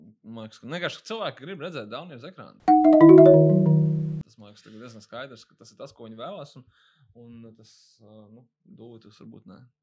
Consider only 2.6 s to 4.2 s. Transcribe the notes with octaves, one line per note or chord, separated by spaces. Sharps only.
D#4 F#5
D#4 E5
D#5
D#3 E4
F#4
D#3 E5
C#5
D#3
F#3
D#3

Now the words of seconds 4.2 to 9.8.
Tas man liekas, diezgan skaidrs, ka tas ir tas, ko viņi vēlās. Un, un tas, nu, dūlis varbūt ne.